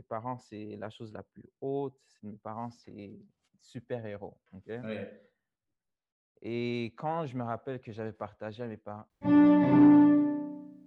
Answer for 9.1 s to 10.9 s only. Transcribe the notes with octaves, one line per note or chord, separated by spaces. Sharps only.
B2 F#3 D4
C3 D#3 F#3 D4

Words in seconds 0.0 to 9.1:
parents, c'est la chose la plus haute. Mes parents, c'est super-héros. Et quand je me rappelle que j'avais partagé mes parents,